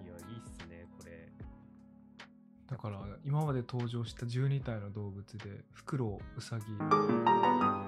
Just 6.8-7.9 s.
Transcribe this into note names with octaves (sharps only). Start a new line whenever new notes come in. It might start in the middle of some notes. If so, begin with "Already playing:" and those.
Already playing: G#2 D#3
G#3 D6
A#2
G3 A#5
B3 A#5
G2 D#6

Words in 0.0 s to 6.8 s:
いや、いいっすね、これ。だから今まで登場した12体の動物でフクロウウサギ